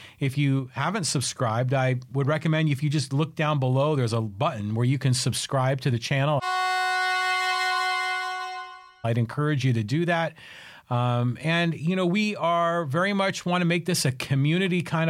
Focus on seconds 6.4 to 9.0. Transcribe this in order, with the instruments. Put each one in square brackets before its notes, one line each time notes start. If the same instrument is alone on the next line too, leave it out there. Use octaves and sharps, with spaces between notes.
[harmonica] F#4 C6